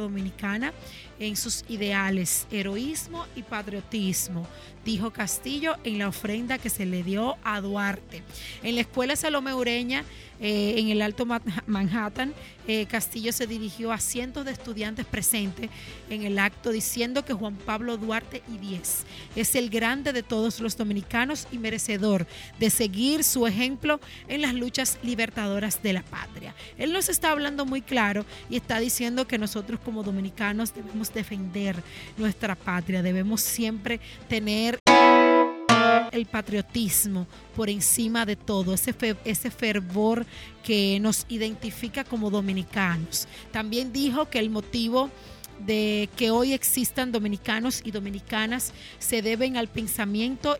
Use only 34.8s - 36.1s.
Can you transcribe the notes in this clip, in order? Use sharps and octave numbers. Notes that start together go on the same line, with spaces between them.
B3 C#4 E4
A3 A#3